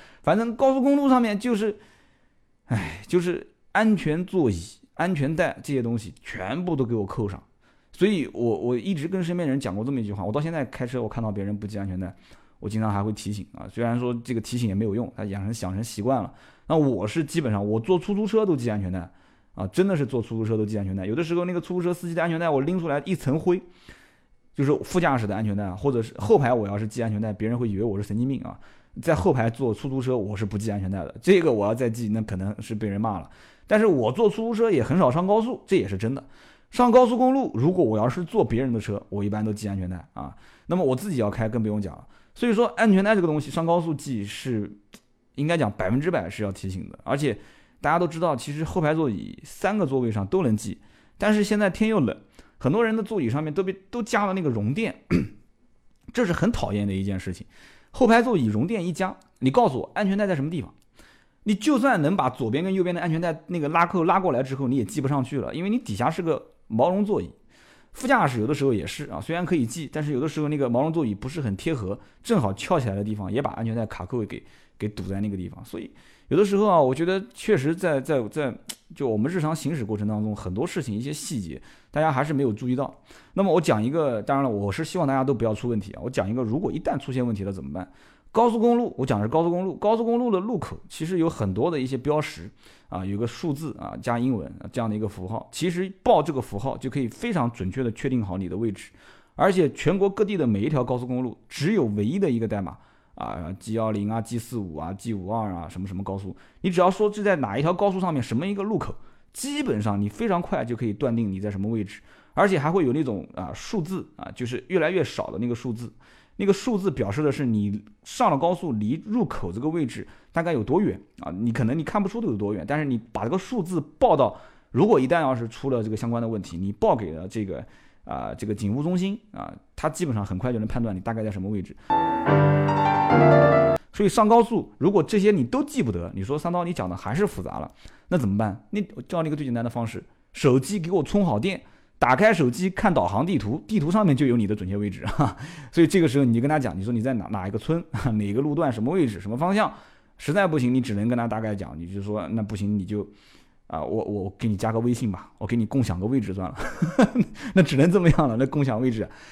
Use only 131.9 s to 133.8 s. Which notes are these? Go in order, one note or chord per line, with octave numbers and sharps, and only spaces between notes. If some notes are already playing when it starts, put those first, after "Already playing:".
Already playing: E2 E3 C#4 A5
G2 D3 G3 D4
A#5
A5
G5
A5
F2 D3 F3 A#3 C#4 F5
E5
D5
D5
E5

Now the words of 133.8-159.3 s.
所以上高速，如果这些你都记不得，你说三刀你讲的还是复杂了，那怎么办？那我教你一个最简单的方式，手机给我充好电。打开手机看导航地图，地图上面就有你的准确位置哈，所以这个时候你就跟他讲，你说你在哪哪一个村，哪个路段，什么位置，什么方向，实在不行你只能跟他大概讲，你就说那不行你就啊我我给你加个微信吧，我给你共享个位置算了，那只能这么样了，那共享位置，